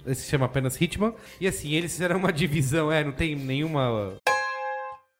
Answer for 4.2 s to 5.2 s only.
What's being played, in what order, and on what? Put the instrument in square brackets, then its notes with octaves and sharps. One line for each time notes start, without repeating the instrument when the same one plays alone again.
[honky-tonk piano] C5 D7 [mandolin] G#5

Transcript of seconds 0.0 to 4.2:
Se chama apenas Hitman. E assim, eles fizeram uma divisão, é, não tem nenhuma.